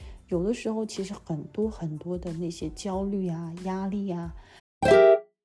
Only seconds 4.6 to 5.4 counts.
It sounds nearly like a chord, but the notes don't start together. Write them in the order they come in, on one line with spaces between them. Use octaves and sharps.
G5 C5 E5 G4 A#4